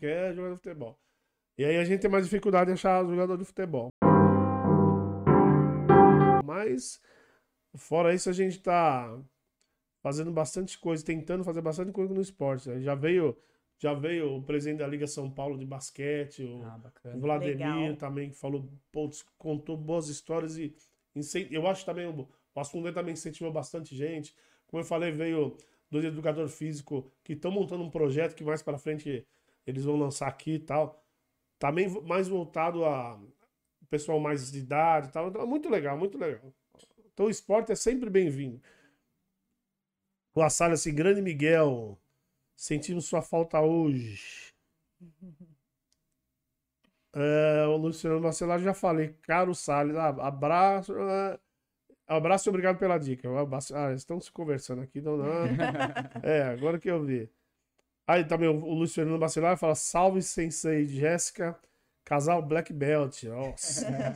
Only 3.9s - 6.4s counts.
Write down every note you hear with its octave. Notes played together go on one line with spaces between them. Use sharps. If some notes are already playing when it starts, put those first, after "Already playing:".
G2 D#3 G3 C4
G2 D#3 G3
F2 D3 G3
F2 D3 G3 G4
G4